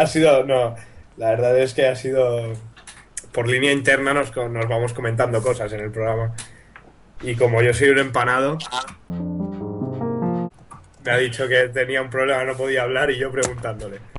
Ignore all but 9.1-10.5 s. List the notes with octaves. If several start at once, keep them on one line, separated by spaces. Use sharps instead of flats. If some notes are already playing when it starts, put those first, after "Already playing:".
Already playing: F2
D4
G3
G#2
C3
A#3
F3